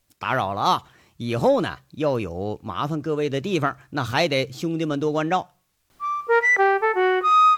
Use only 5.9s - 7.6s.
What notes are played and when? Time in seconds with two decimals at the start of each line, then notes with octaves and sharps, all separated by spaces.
6.01 D6
6.28 A#4
6.42 B6
6.58 G4
6.81 A4
6.95 F#4
7.23 D#6